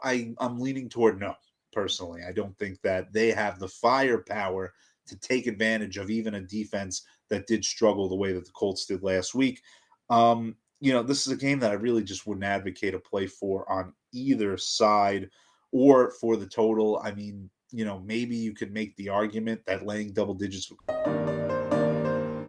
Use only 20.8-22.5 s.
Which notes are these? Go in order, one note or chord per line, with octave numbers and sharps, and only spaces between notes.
D#5
G2 D#3 A#3 D5
D5
C5
G2 D#3 A#3 D5
C5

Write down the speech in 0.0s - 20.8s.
I, I'm leaning toward no, personally. I don't think that they have the firepower to take advantage of even a defense that did struggle the way that the Colts did last week. Um, you know, this is a game that I really just wouldn't advocate a play for on either side or for the total. I mean, you know, maybe you could make the argument that laying double digits with